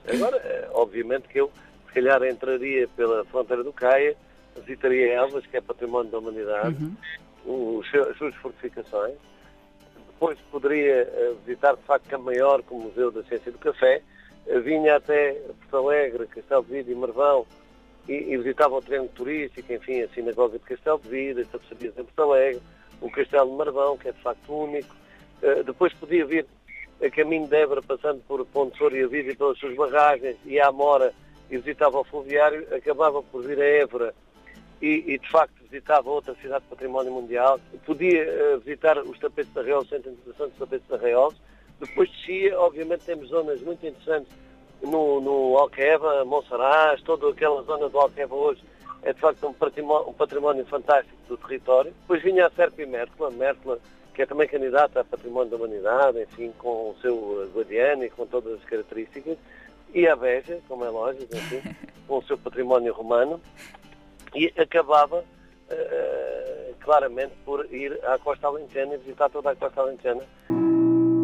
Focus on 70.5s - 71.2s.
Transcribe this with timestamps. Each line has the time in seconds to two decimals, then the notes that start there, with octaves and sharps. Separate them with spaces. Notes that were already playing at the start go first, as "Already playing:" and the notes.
Already playing: B2 F#3 C#4 E4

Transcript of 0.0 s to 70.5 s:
Agora, eh, obviamente que eu, se calhar, entraria pela fronteira do Caia, visitaria Elvas, que é património da humanidade, uhum. os, as suas fortificações. Depois poderia eh, visitar, de facto, Camaior, como Museu da Ciência do Café. Eh, vinha até Porto Alegre, Castelo de Vida e Marvão, e, e visitava o Triângulo Turístico, enfim, a Sinagoga de Castelo de Vida, as tapecarias em Porto Alegre o Castelo de Marvão, que é de facto único. Uh, depois podia vir a caminho de Évora, passando por Ponte e a Vida e pelas suas barragens, e à Mora e visitava o fluviário, acabava por vir a Évora e, e, de facto visitava outra cidade de património mundial. Podia uh, visitar os tapetes da Real, o Centro de Integração dos Tapetes da Real. Depois descia, obviamente temos zonas muito interessantes no, no Alqueva, Monsaraz, toda aquela zona do Alqueva hoje é de facto um património, um património fantástico do território. Depois vinha a Serpa e Mértola, Mértola que é também candidata a Património da Humanidade, enfim, com o seu guardiano e com todas as características, e a Beja, como é lógico, enfim, com o seu património romano, e acabava uh, claramente por ir à Costa Alentejana e visitar toda a Costa Alentejana,